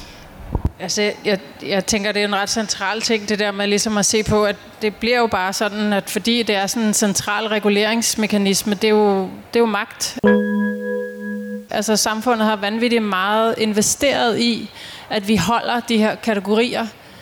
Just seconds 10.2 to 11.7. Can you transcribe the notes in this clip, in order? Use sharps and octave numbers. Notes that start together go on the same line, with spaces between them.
G#3 B4 G#6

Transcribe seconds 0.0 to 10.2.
Altså, jeg, jeg tænker, det er en ret central ting, det der med ligesom at se på, at det bliver jo bare sådan, at fordi det er sådan en central reguleringsmekanisme, det er jo, det er jo magt.